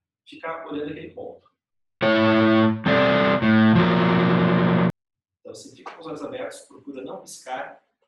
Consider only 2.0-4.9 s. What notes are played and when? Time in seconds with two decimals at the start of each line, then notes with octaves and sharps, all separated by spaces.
2.02 A2 E4 C#5
2.86 G3 C4 A4 D5
3.42 A2
3.75 F3 F#3 A#3